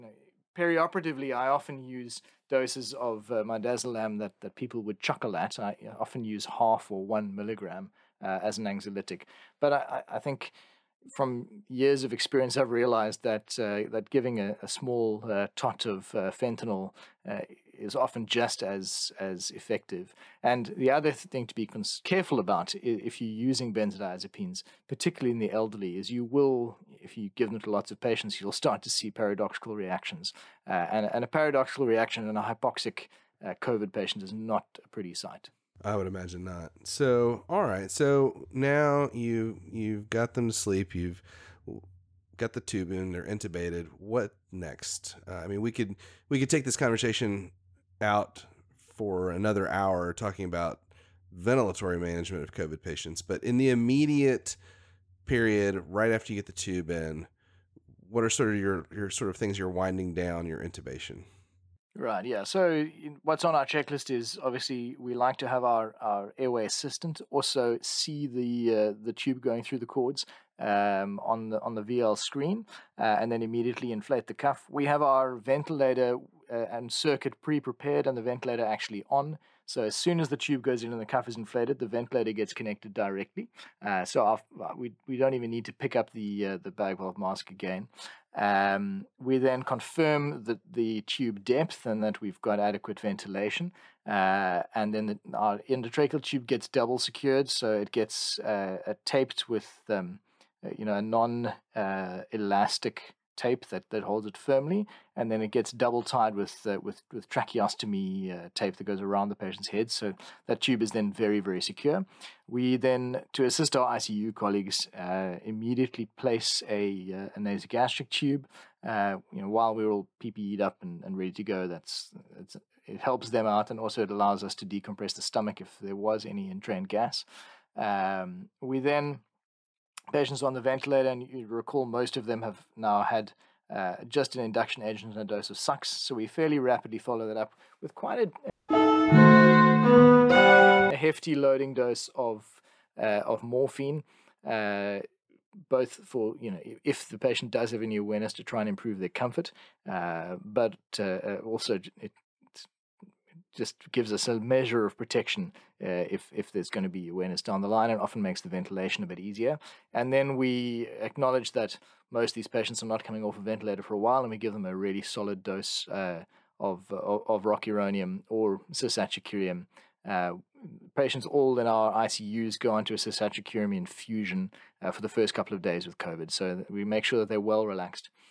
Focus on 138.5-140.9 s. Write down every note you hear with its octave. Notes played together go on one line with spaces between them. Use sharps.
D#4 A4 E5
D#3 A3 F#4 C5
B3
G3 C5 F#5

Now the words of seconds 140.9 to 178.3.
a hefty loading dose of uh, of morphine. Uh, both for you know if the patient does have any awareness to try and improve their comfort, uh, but uh, uh, also it just gives us a measure of protection uh, if if there's going to be awareness down the line, and often makes the ventilation a bit easier. And then we acknowledge that most of these patients are not coming off a ventilator for a while, and we give them a really solid dose uh, of, of, of rocuronium or cisatracurium. Uh, patients all in our ICUs go onto a cisatracurium infusion uh, for the first couple of days with COVID, so we make sure that they're well relaxed.